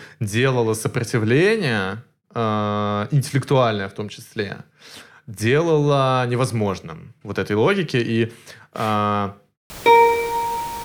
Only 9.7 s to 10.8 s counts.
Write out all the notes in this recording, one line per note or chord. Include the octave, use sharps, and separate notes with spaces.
A#4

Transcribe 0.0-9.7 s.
делала сопротивление, э, интеллектуальное в том числе, делала невозможным вот этой логики, и э,